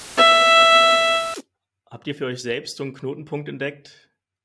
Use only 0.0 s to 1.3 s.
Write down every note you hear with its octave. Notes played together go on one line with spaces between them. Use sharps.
E5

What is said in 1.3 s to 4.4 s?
Habt ihr für euch selbst so einen Knotenpunkt entdeckt,